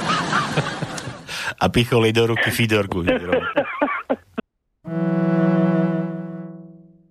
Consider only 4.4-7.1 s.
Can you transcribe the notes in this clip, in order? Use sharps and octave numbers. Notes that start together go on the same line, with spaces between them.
E3 F#3